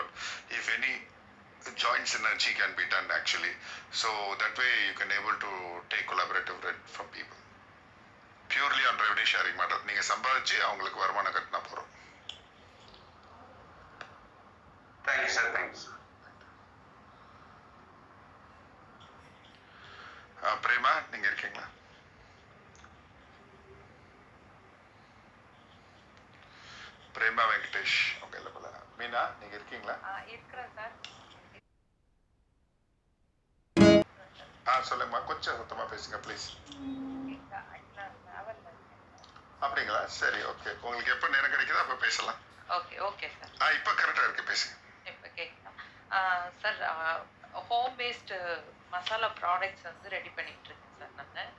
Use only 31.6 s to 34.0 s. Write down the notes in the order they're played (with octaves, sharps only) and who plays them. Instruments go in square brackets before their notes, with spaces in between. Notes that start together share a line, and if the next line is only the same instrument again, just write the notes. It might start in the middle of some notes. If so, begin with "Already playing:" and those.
[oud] E2 G#3 [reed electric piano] G3 C#4 E4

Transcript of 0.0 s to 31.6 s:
out if any joint synergy can be done actually. So that way you can able to take collaborative rent from people. Purely on revenue sharing model நீங்கள் சம்பாதிச்சு அவங்களுக்கு வருமானம் கட்டினா போகிறோம் thank you sir thank you sir Prema நீங்கள் இருக்கீங்களா பிரேமா வெங்கடேஷ் அவங்க இல்லை போல மீனா நீங்கள் இருக்கீங்களா இருக்கிறேன் சார்.